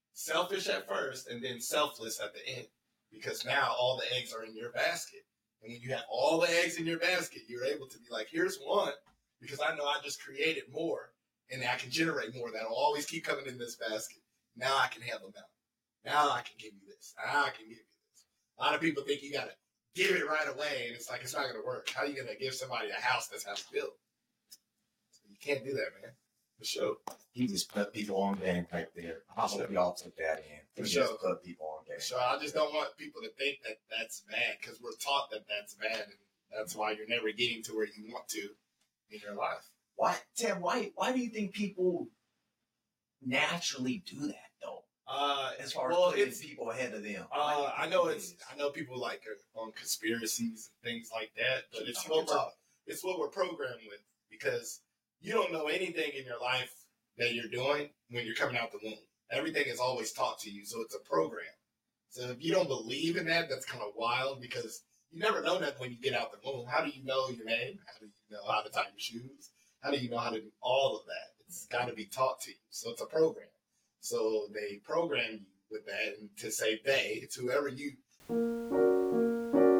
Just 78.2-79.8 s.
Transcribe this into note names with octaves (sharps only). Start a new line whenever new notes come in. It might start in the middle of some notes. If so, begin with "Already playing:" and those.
A#3
C#4 F#4 A#4 D5
A#3
C#4 F#4 A#4 D5